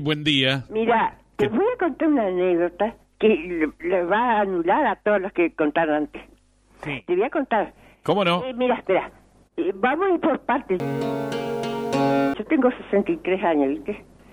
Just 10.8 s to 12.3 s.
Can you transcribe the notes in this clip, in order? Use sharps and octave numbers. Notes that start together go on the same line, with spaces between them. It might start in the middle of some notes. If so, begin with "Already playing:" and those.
Already playing: C#3 A#3
A3
A#3
A#3
C#3 C#4